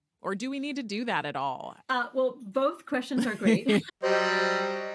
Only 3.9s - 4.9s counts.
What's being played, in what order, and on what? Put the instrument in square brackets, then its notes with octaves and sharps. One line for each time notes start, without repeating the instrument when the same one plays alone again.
[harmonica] F#3 G3 D#5 [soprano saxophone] C5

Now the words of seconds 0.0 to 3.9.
Or do we need to do that at all? Uh, well, both questions are great.